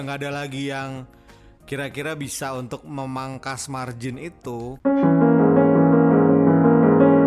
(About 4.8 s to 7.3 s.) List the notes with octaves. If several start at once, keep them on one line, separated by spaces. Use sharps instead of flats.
C#4
E3
A#3
G#2
C#4
E3
A#3
G#2
C#4
E3
A#3
G#2
C#4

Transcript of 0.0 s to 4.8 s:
nggak ada lagi yang kira-kira bisa untuk memangkas margin itu